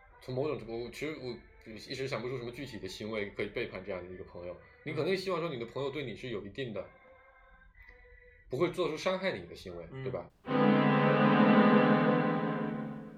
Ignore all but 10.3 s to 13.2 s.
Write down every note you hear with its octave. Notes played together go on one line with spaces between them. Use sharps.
D3 E3 G#3 A3 B3 C4